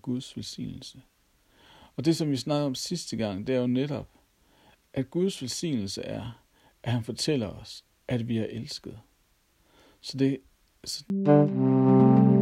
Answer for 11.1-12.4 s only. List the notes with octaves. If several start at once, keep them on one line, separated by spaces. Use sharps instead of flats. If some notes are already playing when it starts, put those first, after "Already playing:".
Already playing: G3
D3
C3
G3
A3
G3